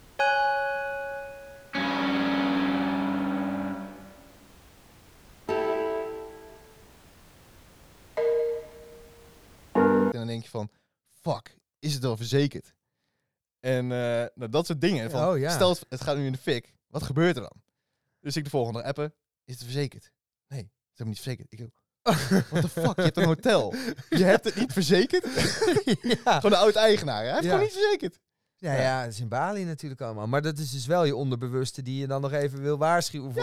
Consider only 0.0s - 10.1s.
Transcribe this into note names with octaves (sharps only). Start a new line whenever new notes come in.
C#5 G#5 F#6
G2 C#4
E4 G4 A4
A#4 D#5
G2 B3 A#4